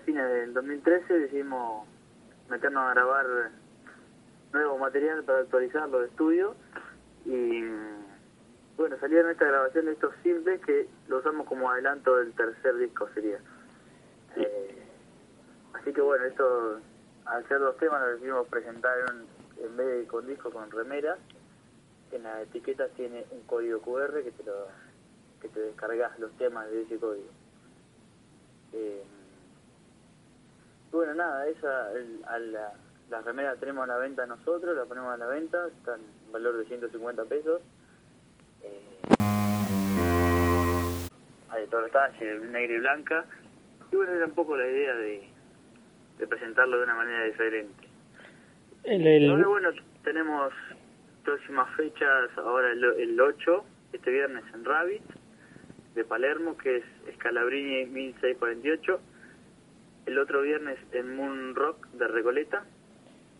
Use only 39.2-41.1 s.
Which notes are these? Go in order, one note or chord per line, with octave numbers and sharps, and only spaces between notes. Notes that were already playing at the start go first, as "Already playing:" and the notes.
Already playing: G#2
G2
F2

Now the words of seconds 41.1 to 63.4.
hay de detalle, negra y blanca. Y bueno, era un poco la idea de, de presentarlo de una manera diferente. Ahora, bueno, tenemos próximas fechas, ahora el, el 8, este viernes en Rabbit, de Palermo, que es Scalabrini 1648 el otro viernes en Moon Rock de Recoleta